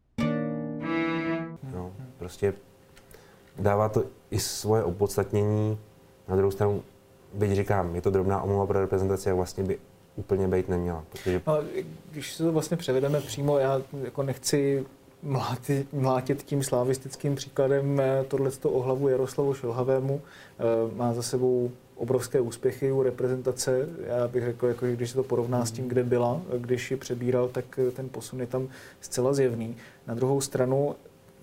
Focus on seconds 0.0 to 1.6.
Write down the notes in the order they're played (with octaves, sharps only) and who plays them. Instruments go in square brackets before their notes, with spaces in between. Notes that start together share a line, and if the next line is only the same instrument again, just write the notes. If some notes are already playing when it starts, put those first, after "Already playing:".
[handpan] D#3 A#3 [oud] C#4 D4
[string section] E3 [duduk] E4